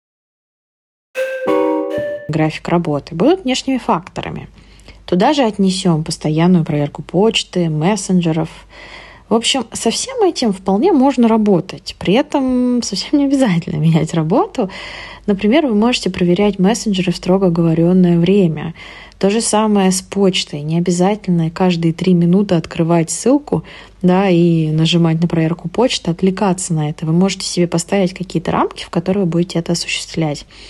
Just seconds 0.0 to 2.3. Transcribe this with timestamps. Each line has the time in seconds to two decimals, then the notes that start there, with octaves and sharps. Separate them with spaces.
1.16 C5
1.47 D#4 G4 B4 C#5
1.91 D5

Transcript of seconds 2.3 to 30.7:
график работы будут внешними факторами. Туда же отнесем постоянную проверку почты, мессенджеров. В общем, со всем этим вполне можно работать. При этом совсем не обязательно менять работу. Например, вы можете проверять мессенджеры в строго оговоренное время. То же самое с почтой. Не обязательно каждые три минуты открывать ссылку да, и нажимать на проверку почты, отвлекаться на это. Вы можете себе поставить какие-то рамки, в которые вы будете это осуществлять.